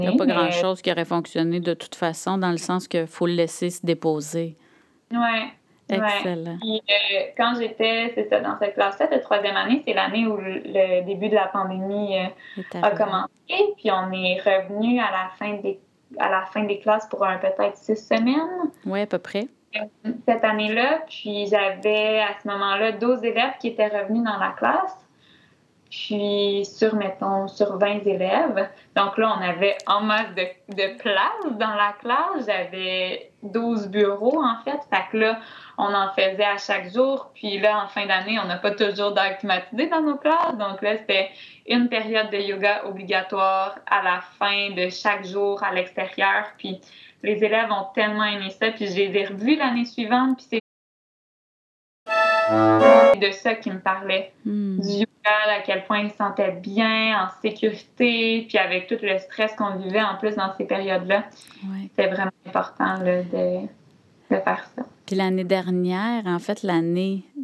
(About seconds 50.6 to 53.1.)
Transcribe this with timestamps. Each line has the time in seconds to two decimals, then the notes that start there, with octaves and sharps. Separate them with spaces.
52.09 E5 A5
52.48 A2
52.81 A3 A#3 C4 C#5